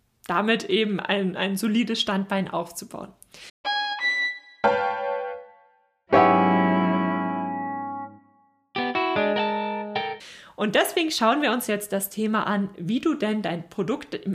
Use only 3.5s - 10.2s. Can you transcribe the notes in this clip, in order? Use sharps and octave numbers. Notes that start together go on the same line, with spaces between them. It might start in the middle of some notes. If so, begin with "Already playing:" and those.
G#5
B6
B4 C#5 F5 G5 A5 F6
G#2 F#3 B3 C#4 E4 G4 C#5 E5
B3 G4
E4 F#4
G#3 D4
A#4 F#5 A5
A4 A#4 G5